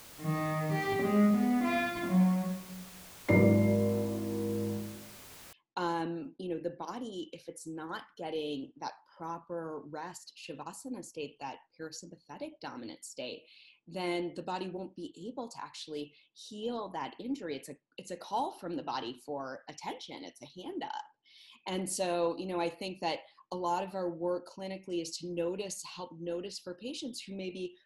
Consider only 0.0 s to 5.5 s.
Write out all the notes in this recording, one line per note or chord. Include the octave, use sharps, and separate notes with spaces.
D#3
G4
G#3
B3
F4
F#3
G#1 F#3 E4 D5 C7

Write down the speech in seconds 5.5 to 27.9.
um, you know, the body, if it's not getting that proper rest shavasana state, that parasympathetic dominant state, then the body won't be able to actually heal that injury. It's a it's a call from the body for attention. It's a hand up. And so, you know, I think that a lot of our work clinically is to notice, help notice for patients who may be